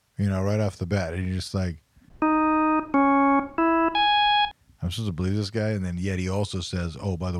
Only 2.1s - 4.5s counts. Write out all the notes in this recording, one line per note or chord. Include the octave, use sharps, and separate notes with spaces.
D#4
C#4
E4
G#5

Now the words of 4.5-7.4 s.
I'm supposed to believe this guy, and then yet he also says, "Oh, by the